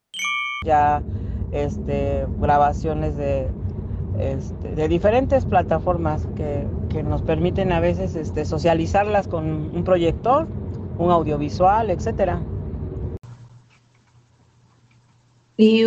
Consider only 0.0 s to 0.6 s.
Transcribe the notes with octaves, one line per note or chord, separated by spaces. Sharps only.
D6 C#7 D7 F#7 G7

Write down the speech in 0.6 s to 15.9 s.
ya este, grabaciones de, de diferentes plataformas que, que, nos permiten a veces este, socializarlas con un proyector, un audiovisual, etcétera. ¿Y